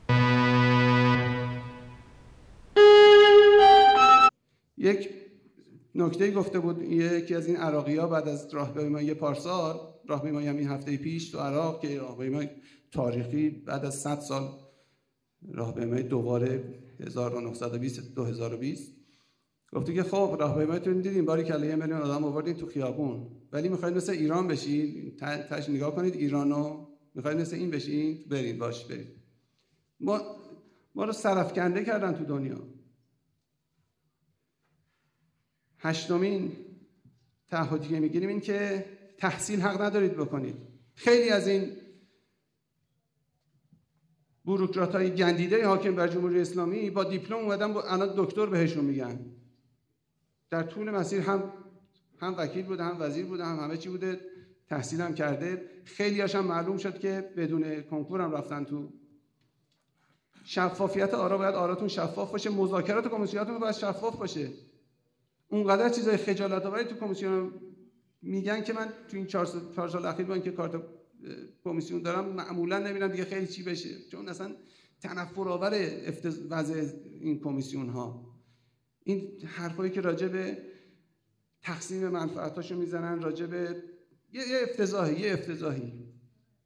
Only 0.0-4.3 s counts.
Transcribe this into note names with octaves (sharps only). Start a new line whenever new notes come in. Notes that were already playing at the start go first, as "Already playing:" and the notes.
B2
G#4
G5
E6